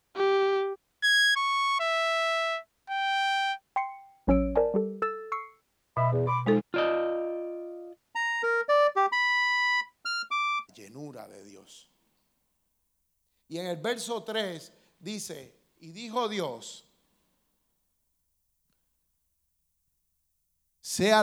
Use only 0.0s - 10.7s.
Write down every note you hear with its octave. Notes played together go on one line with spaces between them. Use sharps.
G4
G#6
C#6
E5
G5
G5 C6 C7 C#7
A1 F#3 C#4 C#5 E6 D7
A#4 C5 D5 E5 G#5 A5
G3 G4 A4
A4 E6 A6 E7
C#6 E6 C7 C#7
B2 D#5 E5 B5
E2
B5 C6 D6
F3 G#3 D#4 A4
F4 D5 D#5
A#5
A#4
D5
G4
B5
F6
D6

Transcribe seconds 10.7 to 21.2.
llenura de Dios. Y en el verso 3 dice, y dijo Dios, sea